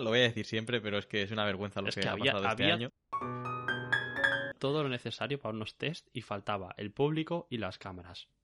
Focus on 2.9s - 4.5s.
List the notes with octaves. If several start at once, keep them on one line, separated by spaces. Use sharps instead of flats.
C#6
B2 D6
D#6
B2 G6
G#6
C#4 A6
G#6
G6